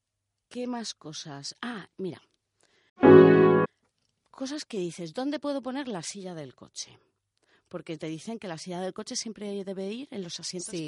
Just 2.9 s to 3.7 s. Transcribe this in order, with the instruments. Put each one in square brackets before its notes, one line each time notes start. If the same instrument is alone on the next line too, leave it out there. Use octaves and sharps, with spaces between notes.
[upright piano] A2 E3 G#3 C#4 [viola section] F#4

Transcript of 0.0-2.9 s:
¿qué más cosas? Ah, mira,